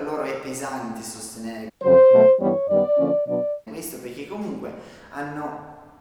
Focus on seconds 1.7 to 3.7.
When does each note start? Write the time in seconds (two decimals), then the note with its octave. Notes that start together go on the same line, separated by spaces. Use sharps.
1.81 F2 C#3 F#3 C5
2.11 B2 F#3 A3
2.40 G2 E3 G3 B3 C#5
2.69 F#2 D#3 G3 B3 D5
2.98 D3 F3 A#3 C#4
3.27 B2 F#3 B3 D4 D5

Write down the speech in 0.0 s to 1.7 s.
loro è pesante sostenere